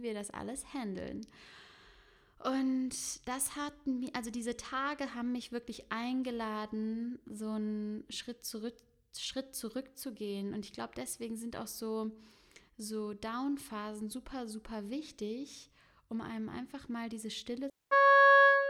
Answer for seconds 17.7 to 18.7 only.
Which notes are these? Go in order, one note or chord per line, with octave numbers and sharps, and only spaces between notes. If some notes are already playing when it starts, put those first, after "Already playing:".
C#5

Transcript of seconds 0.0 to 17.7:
wir das alles handeln. Und das hat mich, also diese Tage haben mich wirklich eingeladen, so einen Schritt zurück, Schritt zurückzugehen. Und ich glaube, deswegen sind auch so, so Down-Phasen super, super wichtig, um einem einfach mal diese Stille